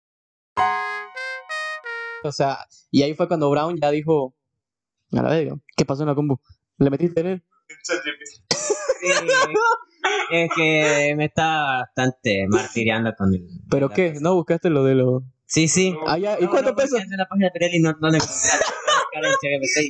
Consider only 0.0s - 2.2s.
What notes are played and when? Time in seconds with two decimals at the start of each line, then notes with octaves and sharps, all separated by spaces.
0.57 G#4 F#5 A#5 C6
1.16 C5
1.49 D#5
1.85 A#4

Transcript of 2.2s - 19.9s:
O sea, y ahí fue cuando Brown ya dijo, a la vez, digamos, ¿qué pasó en la combo? ¿Le metiste en él? Es que me está bastante martiriando con el. ¿Pero qué? ¿No buscaste lo de los...? Sí, sí. Ah, ya, ¿Y No, cuánto no, porque pesa? En la página de Pirelli no, no le encontré